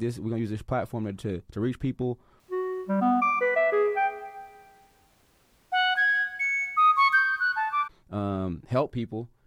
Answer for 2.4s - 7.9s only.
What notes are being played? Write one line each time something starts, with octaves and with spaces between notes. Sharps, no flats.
F#4
G3
B3
D6
B4
E5
G#4
G5
F#5
G#6
C#7
D#6
C#6
G6
F#6
A5
D6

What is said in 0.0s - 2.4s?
This we're gonna use this platform to to, to reach people,